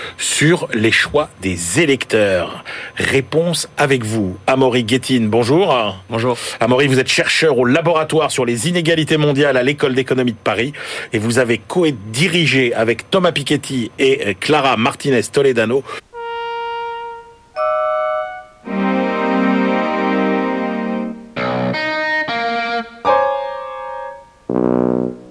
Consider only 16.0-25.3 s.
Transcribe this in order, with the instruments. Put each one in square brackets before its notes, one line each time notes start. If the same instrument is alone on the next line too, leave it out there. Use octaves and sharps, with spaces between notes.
[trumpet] A#4
[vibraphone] D#5 D6 E6 [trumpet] F#5
[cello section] G3 A#3 C4 D#4 A#4 C5
[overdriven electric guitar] B1
D#4
A#3
[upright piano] C5 C#5 G#5 A#5 D6
[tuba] B1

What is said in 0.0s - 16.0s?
sur les choix des électeurs? Réponse avec vous. Amaury Guettine, bonjour. Bonjour. Amaury, vous êtes chercheur au laboratoire sur les inégalités mondiales à l'école d'économie de Paris et vous avez co-dirigé avec Thomas Piketty et Clara Martinez Toledano